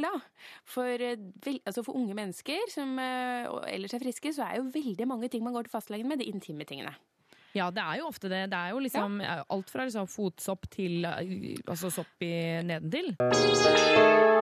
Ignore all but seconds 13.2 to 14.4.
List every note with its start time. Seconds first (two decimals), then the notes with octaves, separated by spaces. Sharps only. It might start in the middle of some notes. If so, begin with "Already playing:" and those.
Already playing: B2
13.31 D#2 G#4
13.54 G#4
13.65 D#3
13.75 A4
13.96 A3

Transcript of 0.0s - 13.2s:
da? For, eh, altså for unge mennesker som ellers er friske, så er jo veldig mange ting man går til fastlegen med, de intime tingene. Ja, det er jo ofte det. Det er jo liksom alt fra liksom fotsopp til eh, altså sopp i nedentil.